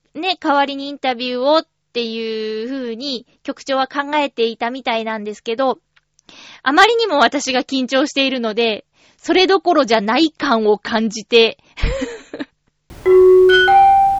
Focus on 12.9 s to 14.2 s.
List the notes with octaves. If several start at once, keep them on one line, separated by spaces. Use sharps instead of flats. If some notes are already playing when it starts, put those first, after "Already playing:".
F#4
F#6 G7
G5